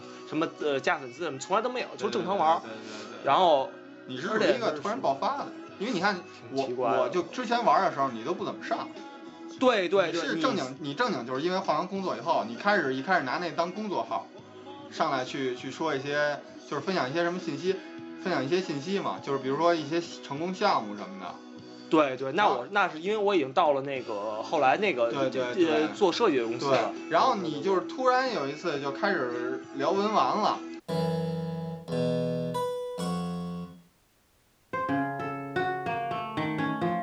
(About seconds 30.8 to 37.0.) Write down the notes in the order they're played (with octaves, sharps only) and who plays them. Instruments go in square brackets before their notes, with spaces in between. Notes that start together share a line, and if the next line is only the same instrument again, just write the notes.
[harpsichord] F#2 E3
E2 B2
B4
F2 F#5 C#6
[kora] C5
C#3
A4
F#4
A#3
A3
D#3
C#4
F3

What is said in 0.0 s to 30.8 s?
什么呃加粉丝什么，从来都没有，就正常玩儿。对对对对。然后你是一个突然爆发的，因为你看我我就之前玩的时候你都不怎么上，对对对，是正经你正经就是因为换完工作以后，你开始一开始拿那当工作号，上来去去说一些就是分享一些什么信息，分享一些信息嘛，就是比如说一些成功项目什么的。对对，那我那是因为我已经到了那个后来那个对对对呃做设计的公司了。，然后你就是突然有一次就开始聊文玩了，